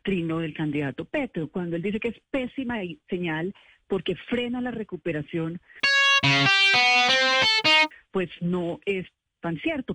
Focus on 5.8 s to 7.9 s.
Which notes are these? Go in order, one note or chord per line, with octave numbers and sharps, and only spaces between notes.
C#5
C#3
G4
B3
C4
A4
D#4